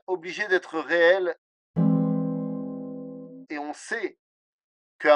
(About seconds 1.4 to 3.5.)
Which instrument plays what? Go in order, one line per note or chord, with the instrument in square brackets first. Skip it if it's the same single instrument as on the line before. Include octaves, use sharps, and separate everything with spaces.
[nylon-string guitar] E3 G3 G#3 C4 G4